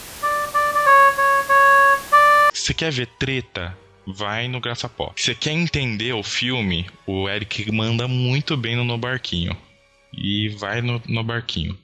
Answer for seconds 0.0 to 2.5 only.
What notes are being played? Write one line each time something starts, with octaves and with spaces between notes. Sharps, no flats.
D5
D5
D5
C#5
C#5
C#5
D5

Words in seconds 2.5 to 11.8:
Se você quer ver treta, vai no graça pop. Se você quer entender o filme, o Eric manda muito bem no no barquinho. E vai no, no barquinho.